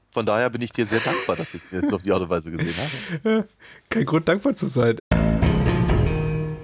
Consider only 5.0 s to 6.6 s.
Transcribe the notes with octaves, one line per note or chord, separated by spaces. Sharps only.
A1
G#1 C#2 D3 F3
B1 A#2 D3 F3
D#1 G#1 G2 B2
D#3